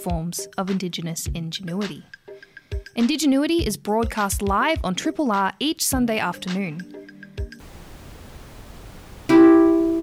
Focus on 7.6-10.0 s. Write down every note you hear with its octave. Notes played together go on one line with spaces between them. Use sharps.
E4 G4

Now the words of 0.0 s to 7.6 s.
forms of Indigenous ingenuity. Indigenuity is broadcast live on Triple R each Sunday afternoon.